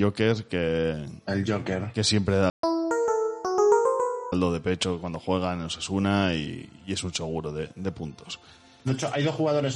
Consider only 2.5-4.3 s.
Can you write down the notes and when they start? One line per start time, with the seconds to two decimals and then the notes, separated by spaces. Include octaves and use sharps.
2.63 E4
2.91 A#4
3.08 A4
3.45 F#4
3.58 G#4
3.72 A#4
3.85 C5
4.00 B4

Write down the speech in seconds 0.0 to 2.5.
Joker que, El Joker. que siempre da